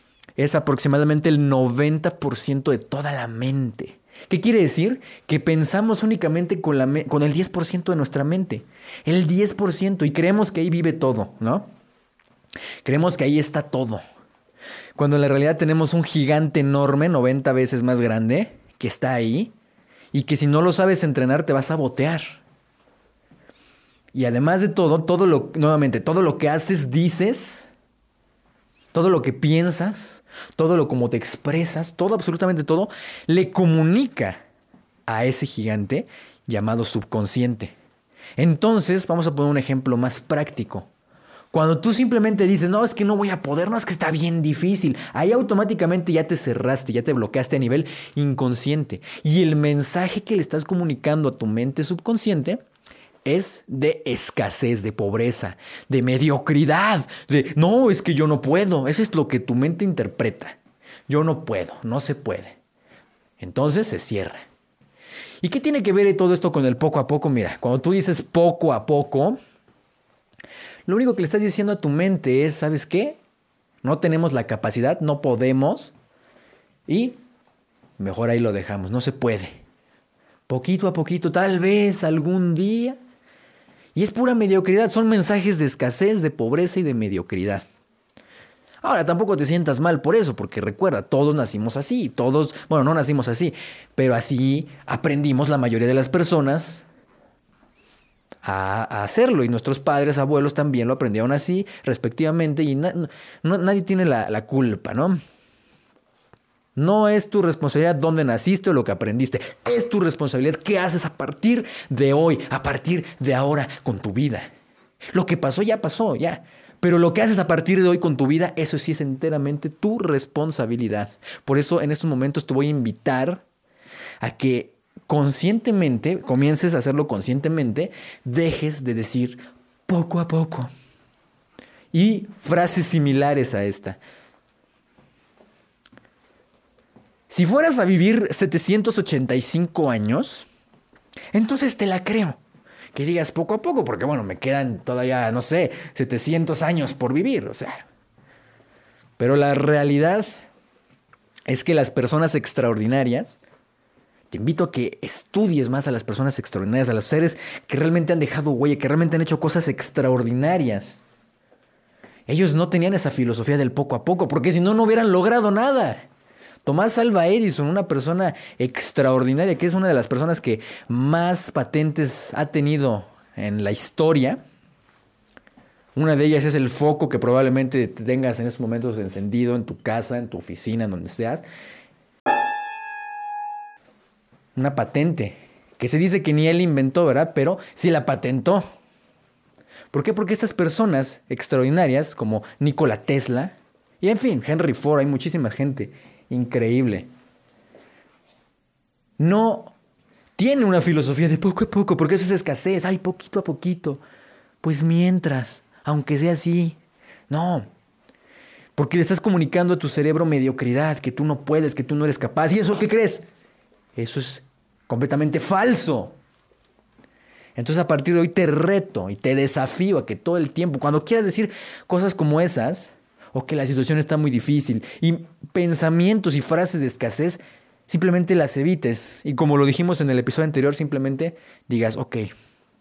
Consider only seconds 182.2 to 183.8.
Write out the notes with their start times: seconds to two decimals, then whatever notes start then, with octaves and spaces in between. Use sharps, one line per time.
182.26 G#5 A5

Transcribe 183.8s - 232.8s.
Una patente que se dice que ni él inventó, ¿verdad? Pero sí la patentó. ¿Por qué? Porque estas personas extraordinarias como Nikola Tesla y en fin, Henry Ford, hay muchísima gente increíble. No tiene una filosofía de poco a poco, porque eso es escasez, ay, poquito a poquito. Pues mientras, aunque sea así, no. Porque le estás comunicando a tu cerebro mediocridad, que tú no puedes, que tú no eres capaz. ¿Y eso qué crees? Eso es completamente falso. Entonces a partir de hoy te reto y te desafío a que todo el tiempo, cuando quieras decir cosas como esas, o que la situación está muy difícil, y pensamientos y frases de escasez, simplemente las evites. Y como lo dijimos en el episodio anterior, simplemente digas, ok,